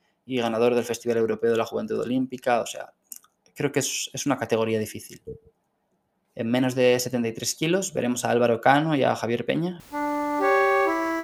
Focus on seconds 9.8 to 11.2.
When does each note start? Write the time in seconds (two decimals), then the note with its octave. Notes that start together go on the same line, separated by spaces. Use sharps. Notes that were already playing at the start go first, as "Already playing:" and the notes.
9.93 D4
10.39 G4 C#5
10.86 E4